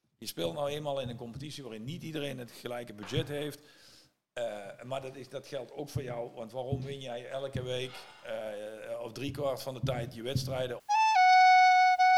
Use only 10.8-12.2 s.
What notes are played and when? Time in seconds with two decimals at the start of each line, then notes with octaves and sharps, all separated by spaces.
10.89 G#5
10.94 A5
11.15 F#5
11.98 F#5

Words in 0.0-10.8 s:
Je speelt nou eenmaal in een competitie waarin niet iedereen het gelijke budget heeft. Eh, maar dat, is, dat geldt ook voor jou. Want waarom win jij elke week eh, of driekwart van de tijd je wedstrijden?